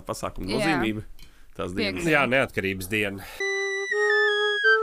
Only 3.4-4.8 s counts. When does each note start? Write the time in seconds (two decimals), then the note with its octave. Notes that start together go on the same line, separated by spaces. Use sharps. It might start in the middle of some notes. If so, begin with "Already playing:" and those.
Already playing: G4 B6
3.91 G#4 A#6
4.09 A6
4.28 G#6
4.64 A4 G6